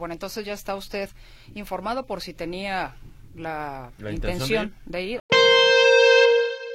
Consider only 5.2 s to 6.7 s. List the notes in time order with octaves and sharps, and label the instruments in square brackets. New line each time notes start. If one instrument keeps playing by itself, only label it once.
[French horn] A#4 [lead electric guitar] C5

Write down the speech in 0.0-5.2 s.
Bueno, entonces ya está usted informado por si tenía la, intención, de ir.